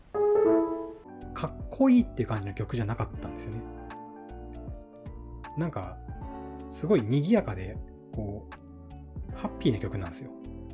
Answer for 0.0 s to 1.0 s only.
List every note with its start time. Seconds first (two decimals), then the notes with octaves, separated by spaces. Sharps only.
0.14 G#4
0.35 A4
0.45 E4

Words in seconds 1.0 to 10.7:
かっこいいっていう感じの曲じゃなかったんですよね。なんか、すごい賑やかで、こう、ハッピーな曲なんですよ。